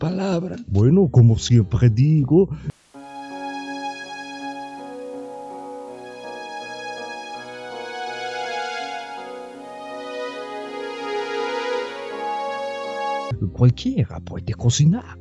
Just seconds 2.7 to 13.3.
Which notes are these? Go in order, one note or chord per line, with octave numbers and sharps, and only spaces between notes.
C#3 G#5
F#3 C#4
C#3
F#3 C#4
C#3
F#3 B3
C#3
F#3 B3
B2 G#5
A#3 D#4
B2
A#3 D#4
B2 F#5
A#3 F4 A#4 G#5
B2 F5
A#3 F4 A#4
C#3
F#3 B3
C#3 D#5
F#3 B3 B4
C#3 G#4
F3 B3 A#4
C#3 B4
F3 B3
A#2 C#5
G#3 C#4 G#4
A#2 C#5
G#3 C#4 G#4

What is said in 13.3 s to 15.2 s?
cualquiera puede cocinar.